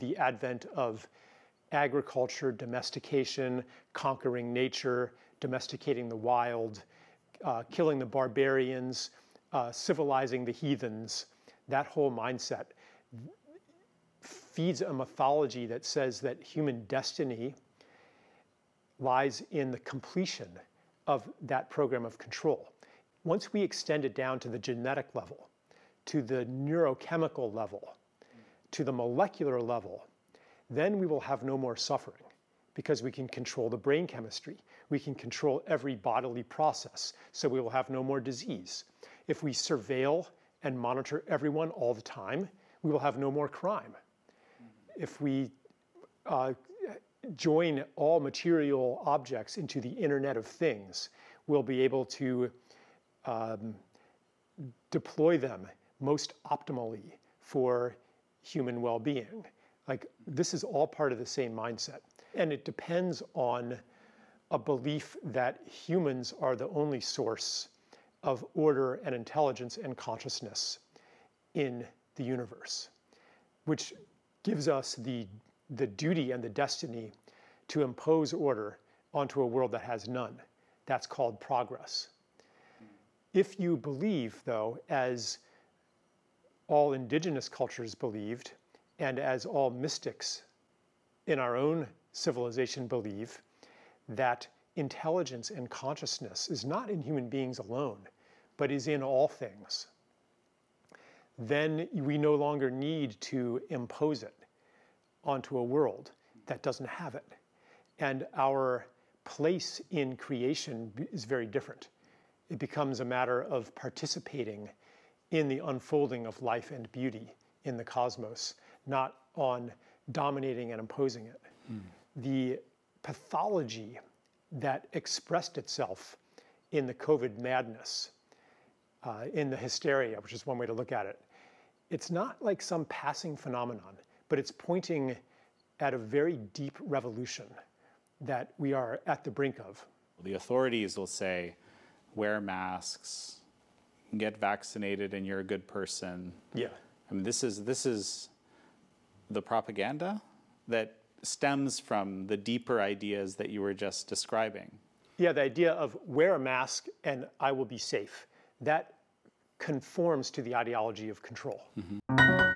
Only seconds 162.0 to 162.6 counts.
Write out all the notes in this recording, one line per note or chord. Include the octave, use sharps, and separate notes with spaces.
C3
F#6 A#6
F#3
F#6